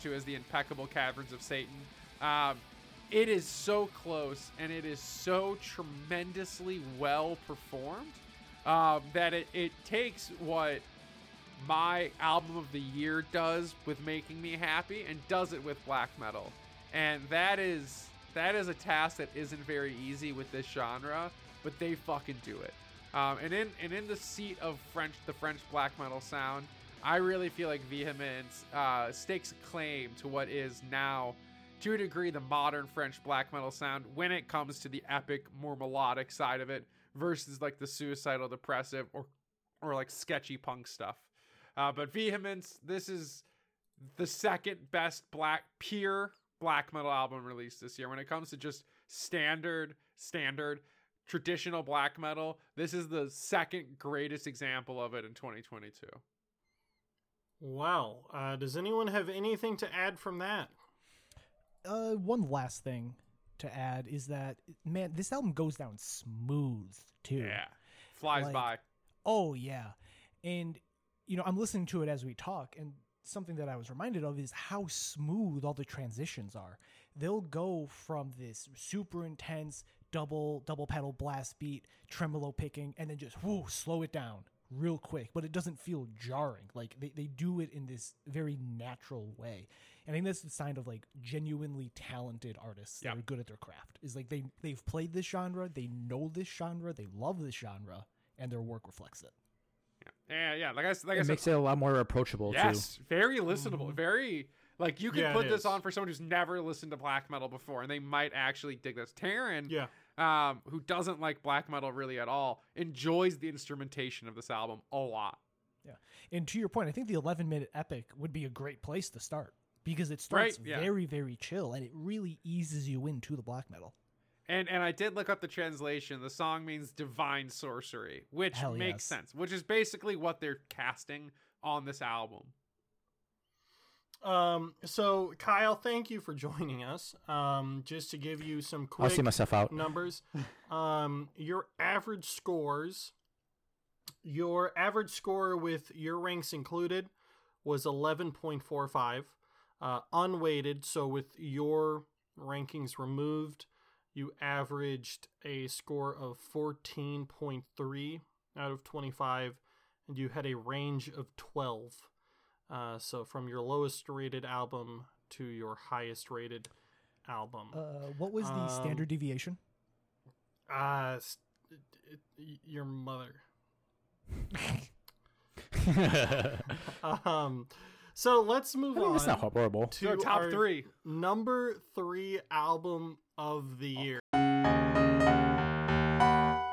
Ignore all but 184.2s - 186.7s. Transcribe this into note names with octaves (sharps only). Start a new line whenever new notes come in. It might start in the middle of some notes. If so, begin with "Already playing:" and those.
C#3 F#5
D#2 D#5 G#5
C#3 D#5
D#5
D#2 F#5
D#2
D#2
D#2 F#5 B5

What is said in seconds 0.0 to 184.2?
to as the impeccable caverns of Satan, um, it is so close and it is so tremendously well performed um, that it, it takes what my album of the year does with making me happy and does it with black metal. And that is that is a task that isn't very easy with this genre but they fucking do it. Um, and in and in the seat of french the french black metal sound i really feel like vehemence uh, stakes a claim to what is now to a degree the modern french black metal sound when it comes to the epic more melodic side of it versus like the suicidal depressive or or like sketchy punk stuff uh, but Vehemence, this is the second best black pure black metal album released this year. When it comes to just standard, standard, traditional black metal, this is the second greatest example of it in 2022. Wow. Uh, does anyone have anything to add from that? Uh, one last thing to add is that man, this album goes down smooth too. Yeah, flies Like- by. Oh yeah, and you know I'm listening to it as we talk, and something that I was reminded of is how smooth all the transitions are. They'll go from this super intense double double pedal blast beat, tremolo picking, and then just whoo, slow it down real quick, but it doesn't feel jarring. Like they, they do it in this very natural way. And I think that's the sign of like genuinely talented artists that Yep. are good at their craft. Is like they they've played this genre, they know this genre, they love this genre, and their work reflects it. Yeah, yeah. Like I, s- like I It said, makes it a lot more approachable yes, very listenable. Mm-hmm. Very like you could Yeah, put this is. on for someone who's never listened to black metal before, and they might actually dig this. Taryn, Yeah. um, who doesn't like black metal really at all, enjoys the instrumentation of this album a lot. Yeah. And to your point, I think the 11 minute epic would be a great place to start because it starts Right, yeah. very, very chill and it really eases you into the black metal. And and I did look up the translation. The song means divine sorcery, which Hell makes yes. sense. Which is basically what they're casting on this album. Um, so Kyle, thank you for joining us. Um, just to give you some I'll quick see myself out. numbers. Um, your average scores, your average score with your ranks included was 11.45. Uh, unweighted, so with your rankings removed, you averaged a score of 14.3 out of 25, and you had a range of 12. Uh, so from your lowest rated album to your highest rated album. Uh, what was the Um, standard deviation? Uh, s- it- it- your mother. um, so let's move I mean, on it's not horrible. to So top our three. number three album of the year.